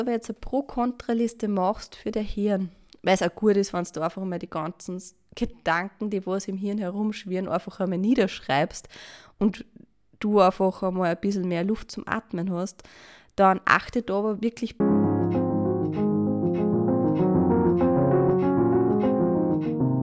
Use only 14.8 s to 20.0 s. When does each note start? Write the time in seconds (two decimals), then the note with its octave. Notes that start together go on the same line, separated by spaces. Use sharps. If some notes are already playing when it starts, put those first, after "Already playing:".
Already playing: F3 G#3 C#4
14.88 G#2
15.04 G#2
15.19 F3
15.35 C4
15.50 G#2
15.65 F#4
15.81 D#3
15.96 G#3
16.11 G#2
16.27 C4
16.42 F3
16.58 G#3
16.73 A#2
16.88 C4
17.04 D#3
17.19 F#3
17.34 F2
17.50 A#3
17.65 F3
17.81 C4
17.96 C#3
18.11 F#4
18.27 F#3
18.42 C#4
18.57 A#2
18.72 F#4
18.88 G#3
19.03 C4
19.19 F3
19.34 D#4
19.49 D#3
19.65 A#3
19.80 C3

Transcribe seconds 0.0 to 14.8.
aber jetzt eine Pro-Kontra-Liste machst für dein Hirn, weil es auch gut ist, wenn du einfach mal die ganzen Gedanken, die was im Hirn herumschwirren, einfach einmal niederschreibst und du einfach einmal ein bisschen mehr Luft zum Atmen hast, dann achte da aber wirklich